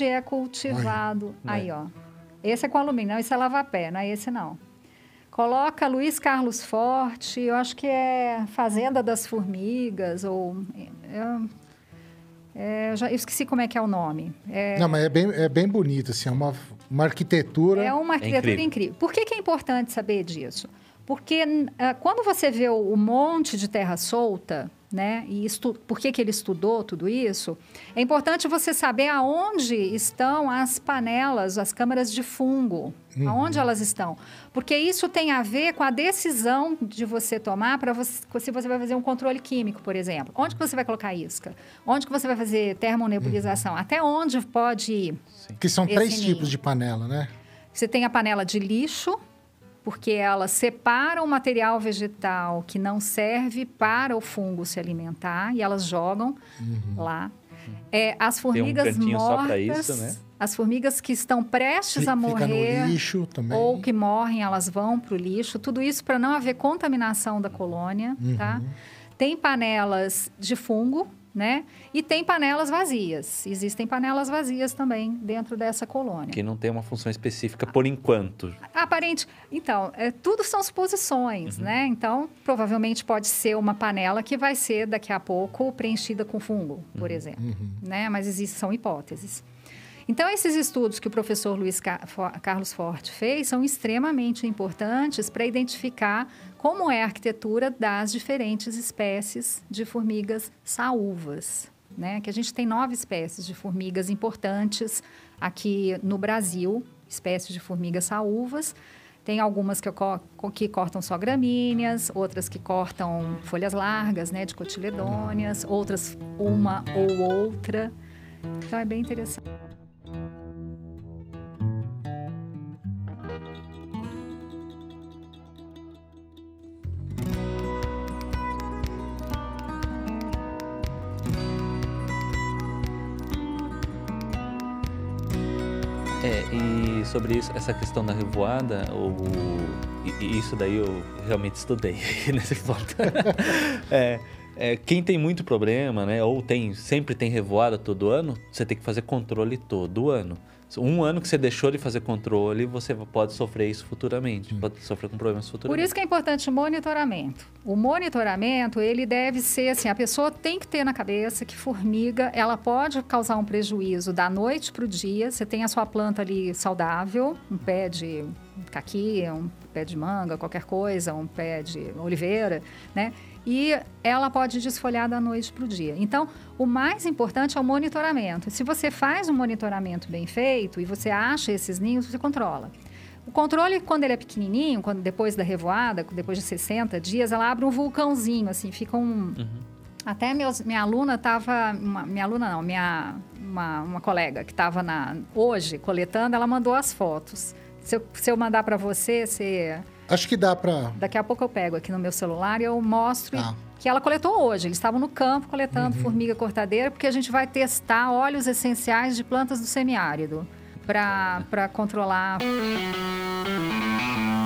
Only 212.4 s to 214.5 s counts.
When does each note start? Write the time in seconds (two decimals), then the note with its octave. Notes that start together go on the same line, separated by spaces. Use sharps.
212.41 B3
212.59 A3
212.76 F#3
212.94 F#3
213.46 G3
213.58 E3
213.70 A2
213.82 A2
213.98 B2
214.16 A2